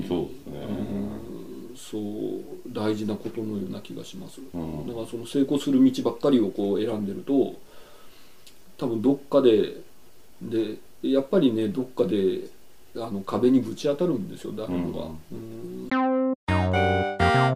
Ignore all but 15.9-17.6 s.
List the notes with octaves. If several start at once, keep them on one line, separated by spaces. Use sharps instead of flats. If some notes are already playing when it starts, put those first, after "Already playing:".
C4
F#2 D#4
G2 G3 F#5
F2 A#3 G4
C3